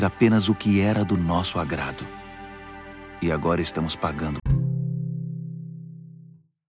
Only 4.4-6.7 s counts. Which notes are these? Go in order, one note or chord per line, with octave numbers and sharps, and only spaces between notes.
C3 E3